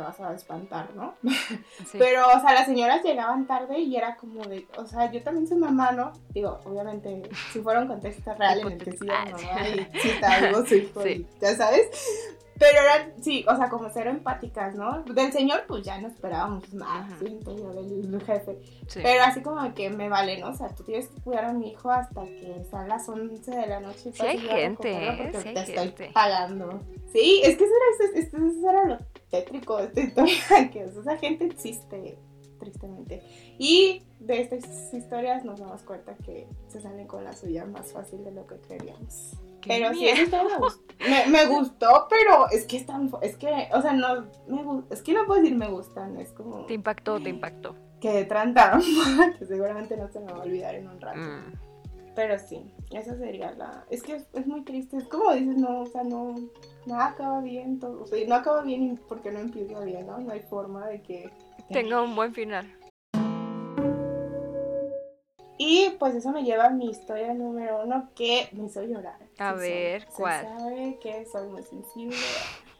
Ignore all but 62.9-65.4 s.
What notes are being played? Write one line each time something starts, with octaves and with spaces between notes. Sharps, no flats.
E3 A3 A#3 C4
C#2 G#2 D4 C#5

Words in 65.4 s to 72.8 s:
Y pues eso me lleva a mi historia número uno que me hizo llorar. A ver, ¿cuál? Se sabe que soy muy sensible.